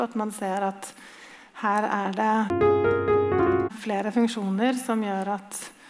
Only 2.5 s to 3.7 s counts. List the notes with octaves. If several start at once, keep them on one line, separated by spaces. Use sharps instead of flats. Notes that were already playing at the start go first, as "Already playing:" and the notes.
Already playing: F4
G#4
A#4
G#4
F#4
F4
F#4